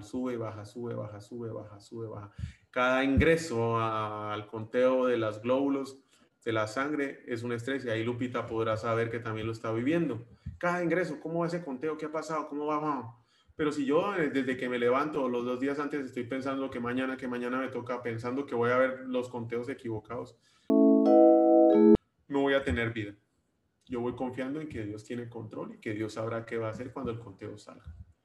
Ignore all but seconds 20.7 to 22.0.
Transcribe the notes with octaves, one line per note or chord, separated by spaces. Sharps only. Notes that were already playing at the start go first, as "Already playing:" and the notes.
Already playing: A3 C#4 E4 A4 E5
E4 B4 D#5 F#5
A3 E4 G#4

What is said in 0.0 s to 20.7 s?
Sube, baja, sube, baja, sube, baja, sube, baja. Cada ingreso al conteo de las glóbulos de la sangre es un estrés y ahí Lupita podrá saber que también lo está viviendo. Cada ingreso, ¿cómo va ese conteo? ¿Qué ha pasado? ¿Cómo va? Pero si yo eh, desde que me levanto los dos días antes estoy pensando que mañana, que mañana me toca, pensando que voy a ver los conteos equivocados,